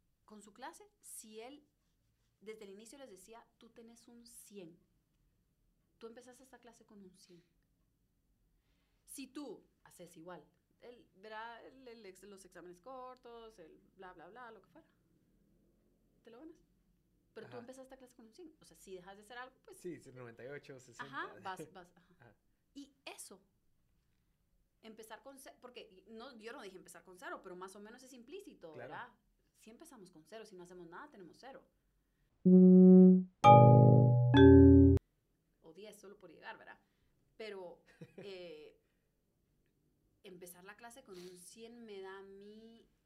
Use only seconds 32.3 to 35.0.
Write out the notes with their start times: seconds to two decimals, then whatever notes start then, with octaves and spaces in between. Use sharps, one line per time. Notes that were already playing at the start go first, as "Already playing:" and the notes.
32.46 F#3
33.44 G#1 B2 D5 G#5
34.34 F2 C#4 G4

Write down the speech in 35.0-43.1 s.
O 10 solo por llegar, ¿verdad? Pero eh, empezar la clase con un 100 me da a mí...